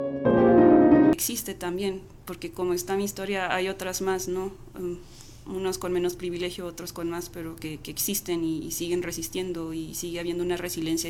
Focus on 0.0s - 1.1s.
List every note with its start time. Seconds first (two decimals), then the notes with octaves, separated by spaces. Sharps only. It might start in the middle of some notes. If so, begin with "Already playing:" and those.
Already playing: C#3 C#5
0.25 A#2 F3 G#3 C5
0.37 G4
0.47 F4
0.58 D#4
0.70 D#4
0.81 D#4
0.91 C#3 G3 D#4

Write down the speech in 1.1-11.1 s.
existe también porque como está mi historia hay otras más no um, unos con menos privilegio otros con más pero que, existen y, siguen resistiendo y sigue habiendo una resiliencia